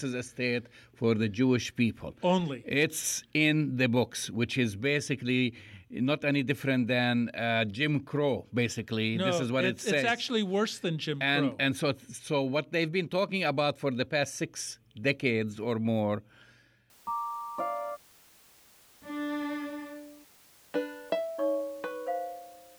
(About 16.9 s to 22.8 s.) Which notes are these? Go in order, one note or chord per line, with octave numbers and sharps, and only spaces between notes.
A#5 D6
D5 F5
D4
D4 B4
E5
D#4 C#5 C#6
B4 C#6
C5 F5